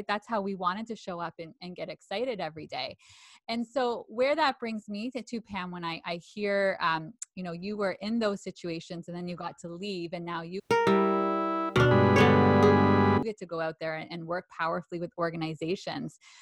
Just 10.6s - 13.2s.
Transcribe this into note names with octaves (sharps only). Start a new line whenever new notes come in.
A#4
G3 E4
D2 B2 D4 F6
G2 G#3 B5
D3 B3 C#5
G#4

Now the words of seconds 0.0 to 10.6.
That's how we wanted to show up and, and get excited every day. And so where that brings me to, to pam when i, I hear um, you know you were in those situations and then you got to leave and now you